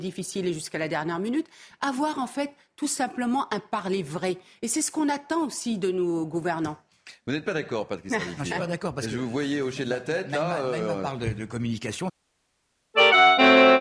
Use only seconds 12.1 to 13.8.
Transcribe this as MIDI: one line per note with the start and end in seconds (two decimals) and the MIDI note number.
12.96 13.09 57
12.96 13.09 67
12.96 13.09 69
12.96 13.09 70
12.96 13.09 74
13.12 13.33 42
13.12 13.33 76
13.12 13.33 78
13.38 13.77 41
13.38 13.77 54
13.38 13.77 57
13.38 13.77 60